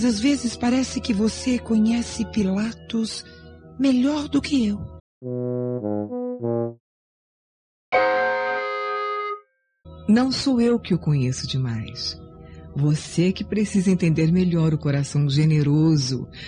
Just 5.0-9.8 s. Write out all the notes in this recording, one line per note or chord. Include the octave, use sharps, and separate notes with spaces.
B2
G#2
B3
A#2
G#4 C5 F#5 C#7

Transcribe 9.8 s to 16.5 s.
Não sou eu que o conheço demais. Você que precisa entender melhor o coração generoso